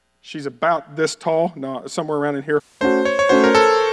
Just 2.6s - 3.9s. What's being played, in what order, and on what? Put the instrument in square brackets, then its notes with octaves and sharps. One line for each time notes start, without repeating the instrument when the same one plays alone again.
[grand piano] A3 C#4 F#4 [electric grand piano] C5
[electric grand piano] C#5
C#5
[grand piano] A3 C#4 F#4 [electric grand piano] C5
[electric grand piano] A#4
A4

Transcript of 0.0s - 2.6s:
She's about this tall, no, somewhere around in here.